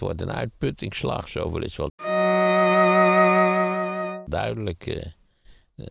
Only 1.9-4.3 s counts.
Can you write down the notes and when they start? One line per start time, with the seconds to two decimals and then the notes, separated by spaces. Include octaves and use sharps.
2.04 F#3 D#5